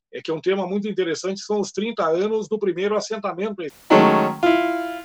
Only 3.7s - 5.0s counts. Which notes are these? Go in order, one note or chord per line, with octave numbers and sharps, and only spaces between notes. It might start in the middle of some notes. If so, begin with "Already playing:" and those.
D#3 F#3 G#3 A3 C#4
E4 F4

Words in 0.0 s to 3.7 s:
é que é um tema muito interessante, são os 30 anos do primeiro assentamento em